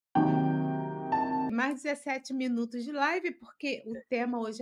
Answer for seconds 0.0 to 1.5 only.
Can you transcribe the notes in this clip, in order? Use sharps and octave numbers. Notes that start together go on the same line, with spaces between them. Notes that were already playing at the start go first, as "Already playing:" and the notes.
C3 D#3 F#3 A#3 D#4 G5
A5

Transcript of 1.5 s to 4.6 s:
mais 17 minutos de live, porque o tema hoje